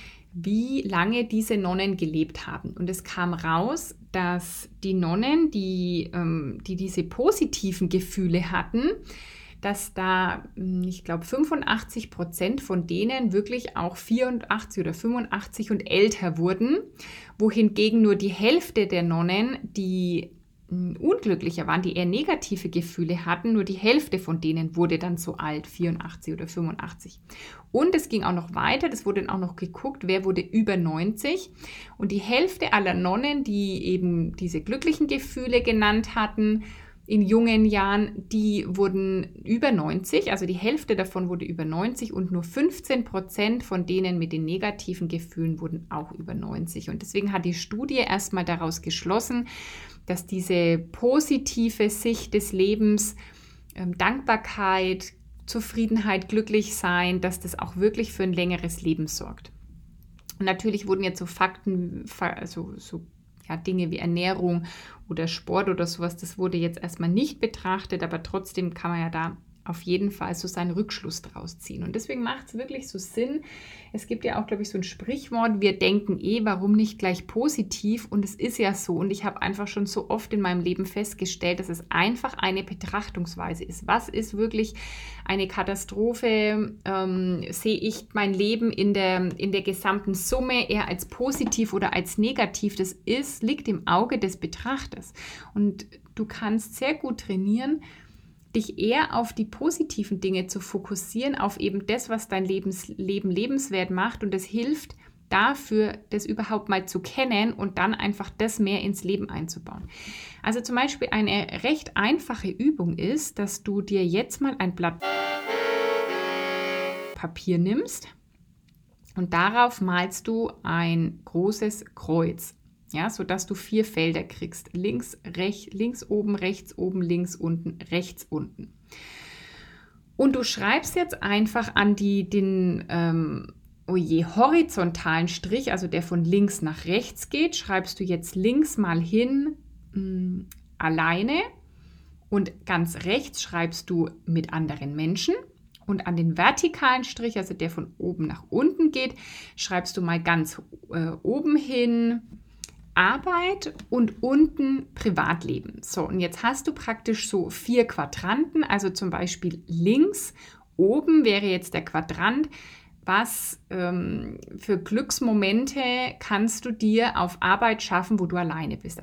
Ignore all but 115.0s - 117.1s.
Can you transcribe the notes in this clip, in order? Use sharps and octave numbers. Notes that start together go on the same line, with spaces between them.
D4 G4 F5
A3 C#4 A#4
F#3 G#3 C#4